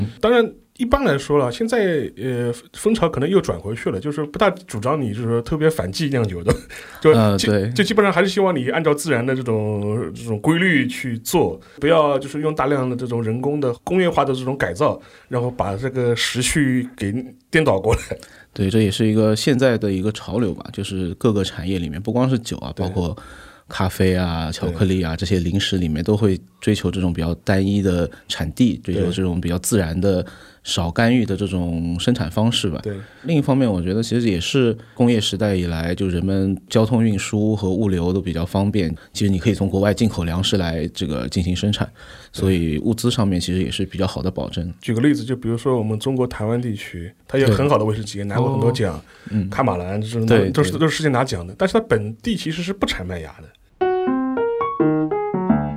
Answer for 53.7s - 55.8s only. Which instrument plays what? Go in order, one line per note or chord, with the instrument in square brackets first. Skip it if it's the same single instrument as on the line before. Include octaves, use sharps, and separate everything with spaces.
[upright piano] F#4
C4
A#4
C#6
D#3
G#4
F#3
D2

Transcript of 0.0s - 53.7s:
当然一般来说了，现在呃风潮可能又转回去了，就是不大主张你就是说特别反季酿酒的，就、基呃对就基本上还是希望你按照自然的这种这种规律去做，不要就是用大量的这种人工的工业化的这种改造，然后把这个时序给颠倒过来。对，这也是一个现在的一个潮流吧，就是各个产业里面，不光是酒啊，包括咖啡啊、巧克力啊这些零食里面，都会追求这种比较单一的产地，追求这种比较自然的、少干预的这种生产方式吧。对，另一方面，我觉得其实也是工业时代以来，就人们交通运输和物流都比较方便。其实你可以从国外进口粮食来这个进行生产，所以物资上面其实也是比较好的保证。举个例子，就比如说我们中国台湾地区，它有很好的威士忌，拿过很多奖，嗯卡马兰这种对都是都是世界拿奖的，但是它本地其实是不产麦芽的。